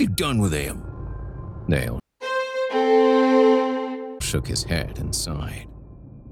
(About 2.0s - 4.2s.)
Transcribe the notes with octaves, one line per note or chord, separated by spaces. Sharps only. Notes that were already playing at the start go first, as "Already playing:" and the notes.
C5
C4 A4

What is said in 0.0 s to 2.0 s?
you done with him? Dale